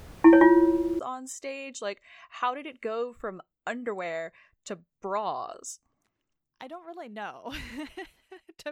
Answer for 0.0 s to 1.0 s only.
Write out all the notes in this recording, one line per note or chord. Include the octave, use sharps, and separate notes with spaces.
E4
C#5
F4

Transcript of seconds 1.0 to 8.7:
on stage? Like, how did it go from underwear to bras? I don't really know, to